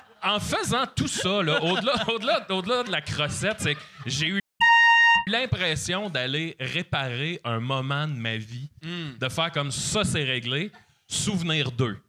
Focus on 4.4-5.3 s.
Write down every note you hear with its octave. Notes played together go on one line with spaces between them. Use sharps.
A#5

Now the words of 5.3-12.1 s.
l'impression d'aller réparer un moment de ma vie, de faire comme ça, c'est réglé, souvenir d'eux.